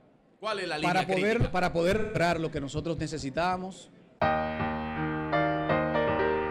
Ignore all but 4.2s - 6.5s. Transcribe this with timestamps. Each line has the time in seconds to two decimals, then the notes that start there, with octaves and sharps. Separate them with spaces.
4.21 D#2 D#5 G5
4.59 D#2
4.96 D#3
5.32 D#3 D5 F5
5.69 D#2 C5 D#5
5.94 A#4 D5
6.07 D#2
6.19 G4 A#4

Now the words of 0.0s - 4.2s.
¿Cuál es la línea para poder, crítica? para poder lograr lo que nosotros necesitábamos,